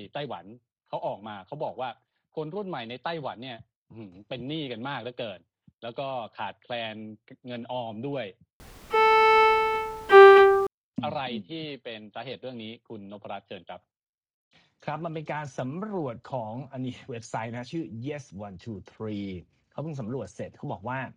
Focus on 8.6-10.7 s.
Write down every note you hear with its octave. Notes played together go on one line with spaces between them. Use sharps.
A4
G4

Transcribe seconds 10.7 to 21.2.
อะไรที่เป็นสาเหตุเรื่องนี้คุณนพรัตน์เชิญครับ ครับมันเป็นการสำรวจของอันนี้เว็บไซต์นะชื่อ yes one two three เขาเพิ่งสำรวจเสร็จเขาบอกว่า